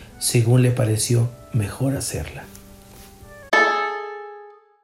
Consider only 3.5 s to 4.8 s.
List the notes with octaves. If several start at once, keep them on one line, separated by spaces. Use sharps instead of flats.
G#4 A4